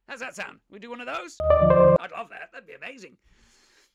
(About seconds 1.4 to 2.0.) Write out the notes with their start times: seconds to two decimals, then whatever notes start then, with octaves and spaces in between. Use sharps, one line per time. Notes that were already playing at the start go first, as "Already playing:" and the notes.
Already playing: D#2 D#5
1.50 D5
1.61 D3 F3
1.70 C5